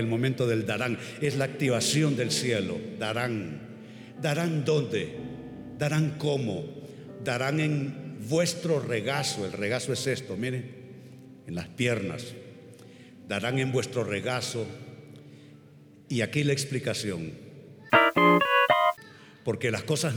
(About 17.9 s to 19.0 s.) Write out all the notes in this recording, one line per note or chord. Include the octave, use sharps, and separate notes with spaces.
D#4 E4 A#4 D5 E5
F3 D4 G#4 C6
B4 C#5
D#5 F5 B5 C6 D#6